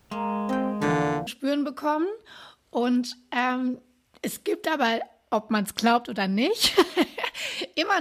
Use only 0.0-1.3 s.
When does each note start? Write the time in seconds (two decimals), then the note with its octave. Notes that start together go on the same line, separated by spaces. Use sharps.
0.11 G#3 A#3
0.49 C4 D#5 G5
0.81 E2 A#2 D3 E3 F3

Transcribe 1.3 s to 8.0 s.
spüren bekommen. Und ähm, es gibt aber ob man es glaubt oder nicht, immer